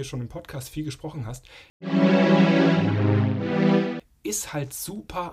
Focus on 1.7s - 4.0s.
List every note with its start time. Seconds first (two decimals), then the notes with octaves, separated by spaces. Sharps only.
1.80 E3 F#3 G3 C#4 E4
2.73 G#2 C3
3.33 E3 G3 B3